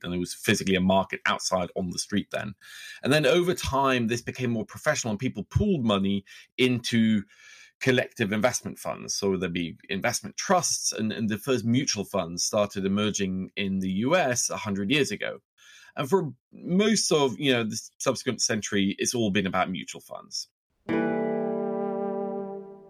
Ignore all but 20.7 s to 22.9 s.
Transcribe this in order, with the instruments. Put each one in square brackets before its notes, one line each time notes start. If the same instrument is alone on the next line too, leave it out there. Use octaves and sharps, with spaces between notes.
[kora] E3 B4 [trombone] G3 [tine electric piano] A#3 A4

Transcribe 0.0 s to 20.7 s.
And there was physically a market outside on the street then. And then over time, this became more professional and people pooled money into collective investment funds. So there'd be investment trusts, and, and the first mutual funds started emerging in the US 100 years ago. And for most of you know the subsequent century, it's all been about mutual funds.